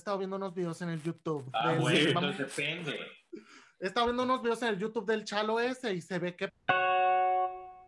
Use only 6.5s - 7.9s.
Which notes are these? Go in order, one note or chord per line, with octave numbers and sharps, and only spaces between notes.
F#4 C#5 F#5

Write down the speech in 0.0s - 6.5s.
He estado viendo unos videos en el YouTube. Ah, bueno, depende. He estado viendo unos videos en el YouTube del Chalo ese y se ve que